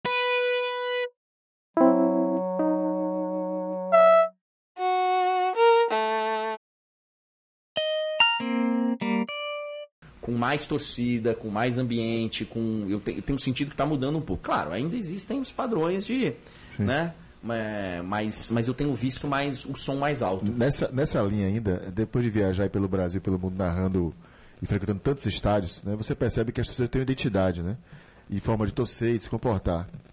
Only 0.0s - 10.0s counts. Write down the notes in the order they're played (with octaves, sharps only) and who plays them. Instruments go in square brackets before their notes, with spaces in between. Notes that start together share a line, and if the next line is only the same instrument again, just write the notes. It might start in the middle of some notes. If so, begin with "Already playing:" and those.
[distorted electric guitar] B4
[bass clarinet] F#3 [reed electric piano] C4 E4
[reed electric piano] D#4
[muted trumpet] E5
[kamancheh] F#4
A#4
A3
[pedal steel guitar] D#5
A#5 F6
A#3 C4
G3 A#3
D5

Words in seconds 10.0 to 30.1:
com mais torcida, com mais ambiente, com eu, te- eu tenho sentido que está mudando um pouco. Claro, ainda existem os padrões de, né? É, Mas, mas eu tenho visto mais o som mais alto. Nessa, nessa linha ainda, depois de viajar pelo Brasil, pelo mundo, narrando e frequentando tantos estádios, né, você percebe que as torcidas têm identidade, né? E forma de torcer e de se comportar.